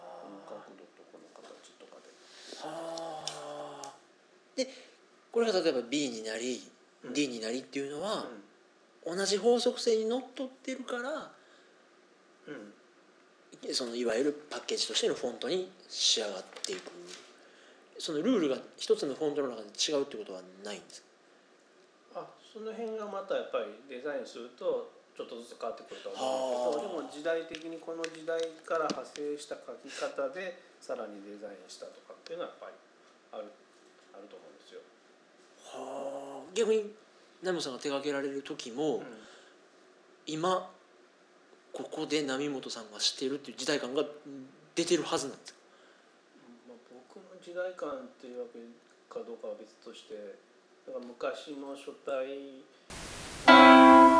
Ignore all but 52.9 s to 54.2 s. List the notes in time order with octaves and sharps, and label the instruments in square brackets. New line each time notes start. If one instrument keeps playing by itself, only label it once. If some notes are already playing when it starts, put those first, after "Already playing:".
[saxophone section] C4 [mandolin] C#4 E4